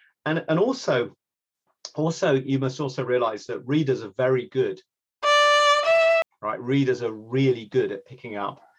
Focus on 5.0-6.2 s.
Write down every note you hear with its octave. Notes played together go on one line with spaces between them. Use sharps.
D5
E5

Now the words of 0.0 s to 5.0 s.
and and also also you must also realize that readers are very good